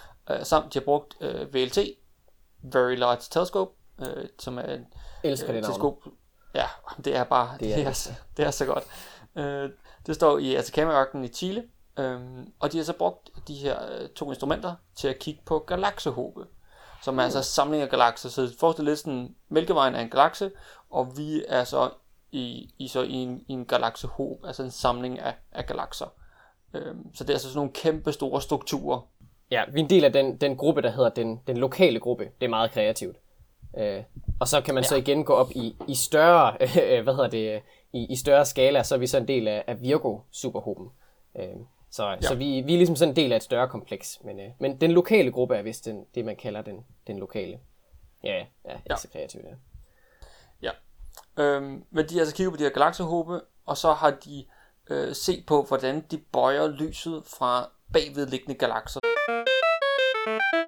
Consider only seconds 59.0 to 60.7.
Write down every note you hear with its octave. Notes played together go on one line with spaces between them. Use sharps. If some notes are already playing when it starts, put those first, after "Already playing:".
A#4
D5
A#3
C5
E5
C#5
C5
A4
A3
G5
E4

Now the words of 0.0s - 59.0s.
uh, samt de har brugt uh, VLT, Very Large Telescope, uh, som er en Elsker det teleskop. Ja, det er bare, det, det, er, det, er, det er så godt. Uh, det står i Atacama-ørkenen i Chile, um, og de har så brugt de her uh, to instrumenter til at kigge på galaksehobe som er altså samling af galakser. Så forestil lidt sådan, Mælkevejen er en galakse, og vi er så i, i, så i en, i en galaksehob, altså en samling af, af galakser. Øhm, så det er altså sådan nogle kæmpe store strukturer. Ja, vi er en del af den, den gruppe, der hedder den, den lokale gruppe. Det er meget kreativt. Øh, og så kan man ja. så igen gå op i, i større, øh, hvad hedder det, i, i større skala, så er vi så en del af, af Virgo superhoben. Øh, så, ja. så vi, vi er ligesom sådan en del af et større kompleks. Men, øh, men den lokale gruppe er vist den, det, man kalder den, den lokale. Ja, ja, ja, ja. så kreativt, ja. Ja. Øhm, men de har altså kigget på de her galaksehobe, og så har de øh, set på, hvordan de bøjer lyset fra bagvedliggende galakser.